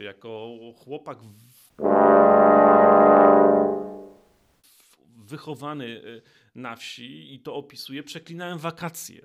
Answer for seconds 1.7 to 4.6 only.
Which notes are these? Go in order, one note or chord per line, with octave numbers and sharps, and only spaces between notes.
D2 G2 G#3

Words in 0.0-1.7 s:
Jako chłopak